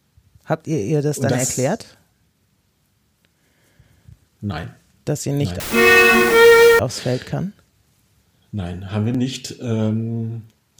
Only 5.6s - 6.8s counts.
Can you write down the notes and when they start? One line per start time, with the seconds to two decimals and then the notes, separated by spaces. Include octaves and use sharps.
5.72 A#3 F#4
6.32 A#4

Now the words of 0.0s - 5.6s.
Habt ihr ihr das dann das, erklärt? Nein. Dass sie nicht Nein.